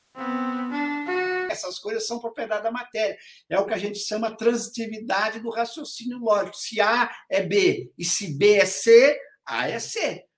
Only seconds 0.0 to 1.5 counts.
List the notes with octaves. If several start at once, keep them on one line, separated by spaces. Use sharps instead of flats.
B3 C4
D4
F#4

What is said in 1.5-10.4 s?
essas coisas são propriedade da matéria. É o que a gente chama transitividade do raciocínio lógico. Se A é B e se B é C, A é C.